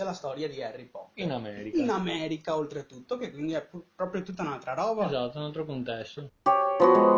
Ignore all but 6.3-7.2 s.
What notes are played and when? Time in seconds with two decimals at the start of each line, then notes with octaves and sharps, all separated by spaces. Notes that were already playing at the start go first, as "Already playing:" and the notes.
6.46 G4 C#5
6.80 F3 B3 F#4
6.95 G#3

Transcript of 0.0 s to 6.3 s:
la storia di Harry Potter. In America. In America oltretutto, che quindi è pu- proprio tutta un'altra roba. Esatto, un altro contesto.